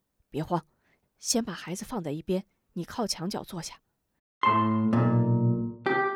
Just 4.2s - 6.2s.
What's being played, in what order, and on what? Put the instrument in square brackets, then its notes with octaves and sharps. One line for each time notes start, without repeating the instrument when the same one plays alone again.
[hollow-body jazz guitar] A2 A5 C6
B1 A#2
G4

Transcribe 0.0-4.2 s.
：“别慌，先把孩子放在一边，你靠墙角坐下。”